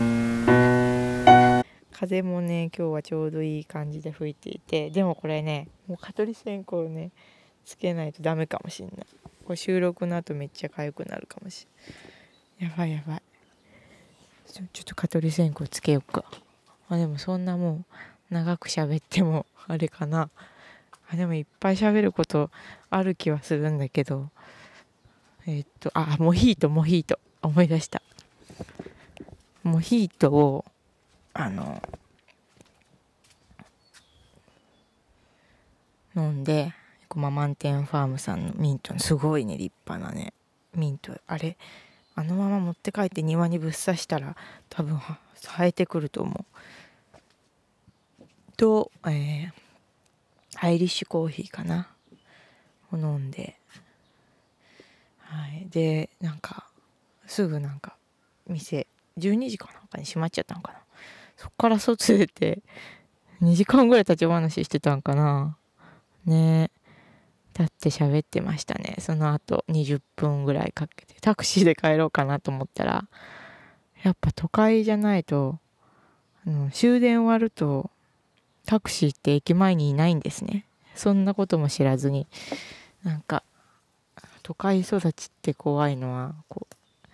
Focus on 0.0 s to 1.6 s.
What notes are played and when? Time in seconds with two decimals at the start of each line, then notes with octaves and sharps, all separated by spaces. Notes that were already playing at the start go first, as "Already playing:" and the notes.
Already playing: A#2
0.47 B2
1.27 B2 F#5